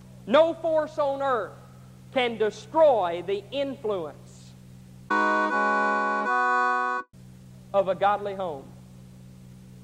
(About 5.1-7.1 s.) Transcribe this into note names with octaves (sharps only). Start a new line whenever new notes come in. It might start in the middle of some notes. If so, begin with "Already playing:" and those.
Already playing: G#3 D#4 F#4 B4
G#3 C#4 F#4 B4
B3 F#4 B4